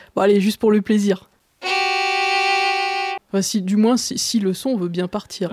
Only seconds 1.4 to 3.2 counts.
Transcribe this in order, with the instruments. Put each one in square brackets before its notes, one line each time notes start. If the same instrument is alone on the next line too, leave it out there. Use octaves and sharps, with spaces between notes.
[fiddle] F#4 G4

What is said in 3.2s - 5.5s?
Enfin, si, du moins, si, si le son veut bien partir.